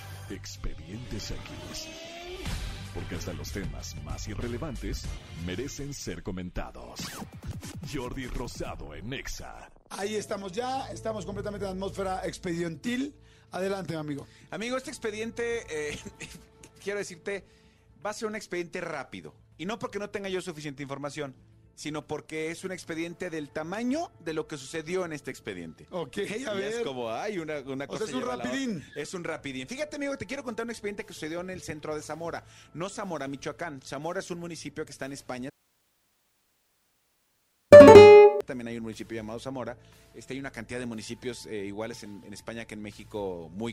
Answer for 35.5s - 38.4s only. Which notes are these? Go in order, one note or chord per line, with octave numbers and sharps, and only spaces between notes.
D5
C#4
A4
G#4